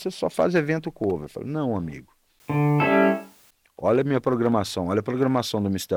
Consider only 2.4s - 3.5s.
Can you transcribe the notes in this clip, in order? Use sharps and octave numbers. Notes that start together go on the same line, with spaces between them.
D3
G3 C#4 E4 A4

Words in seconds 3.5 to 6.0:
Olha a minha programação, olha a programação do Mr.